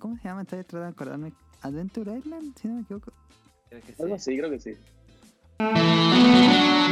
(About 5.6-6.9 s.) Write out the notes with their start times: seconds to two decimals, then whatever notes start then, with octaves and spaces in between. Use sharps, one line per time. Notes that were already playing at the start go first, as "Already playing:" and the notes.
Already playing: A3
5.76 E3
6.12 F#3 B3
6.23 A3
6.34 F#3
6.42 A3
6.48 F#3 D4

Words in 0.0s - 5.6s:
¿Cómo se llama? Estoy tratando de acordarme. Adventure Island, si no me equivoco. Creo que Algo así, creo que sí.